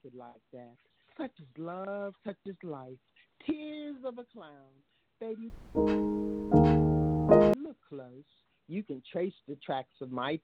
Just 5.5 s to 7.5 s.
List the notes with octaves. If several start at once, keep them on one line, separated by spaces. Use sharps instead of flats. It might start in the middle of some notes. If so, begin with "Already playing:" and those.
G#3 D#4 A#4
D#2 D#3 A#3 G#4 F5
G#3 F4 A#4 D#5